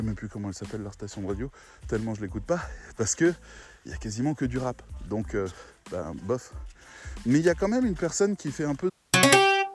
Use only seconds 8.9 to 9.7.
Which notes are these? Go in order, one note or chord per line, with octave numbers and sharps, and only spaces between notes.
F#3
C#4
G4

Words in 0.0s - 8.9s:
sais même plus comment elle s'appelle leur station de radio, tellement je l'écoute pas, parce que il y a quasiment que du rap, donc euh, ben, bof. Mais il y a quand même une personne qui fait un peu